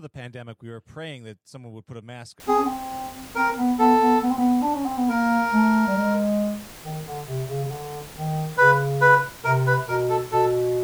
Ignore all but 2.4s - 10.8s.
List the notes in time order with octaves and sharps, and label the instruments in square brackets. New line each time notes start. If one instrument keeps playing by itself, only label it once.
[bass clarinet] C4 [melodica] G#4
[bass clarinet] C#4
C4
[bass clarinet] C4 [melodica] A#4
[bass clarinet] B3
[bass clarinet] B3 [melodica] A4
[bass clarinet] B3
B3
C4
B3
D4
C#4
C4
B3
[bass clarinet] A#3 [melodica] A#4
[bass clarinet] A3
G3
G#3
D#3
D3
C3
C#3
C#3
D3
D#3
[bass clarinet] C#3 [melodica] B4
[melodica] B4
[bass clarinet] C3 [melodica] A#4
[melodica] B4
[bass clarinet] B2 [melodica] A#4
[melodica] A4
[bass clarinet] B2 [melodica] A4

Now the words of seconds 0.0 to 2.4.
the pandemic, we were praying that someone would put a mask